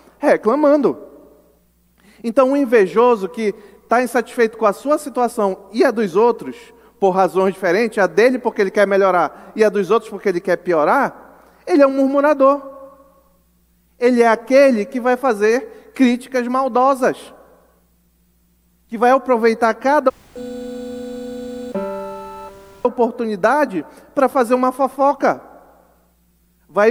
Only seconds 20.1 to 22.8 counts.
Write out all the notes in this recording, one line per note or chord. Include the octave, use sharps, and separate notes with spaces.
A#3 C4 B4
G3 D5 A5 E6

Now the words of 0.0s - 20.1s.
Reclamando. Então, o invejoso que está insatisfeito com a sua situação e a dos outros, por razões diferentes, a dele porque ele quer melhorar e a dos outros porque ele quer piorar, ele é um murmurador. Ele é aquele que vai fazer críticas maldosas, que vai aproveitar cada